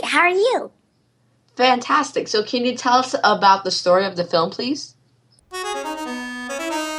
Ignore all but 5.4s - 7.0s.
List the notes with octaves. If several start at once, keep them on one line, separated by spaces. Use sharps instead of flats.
F#4
G#4
C#4
D#4
D#4
B3
C#4
E4
D#4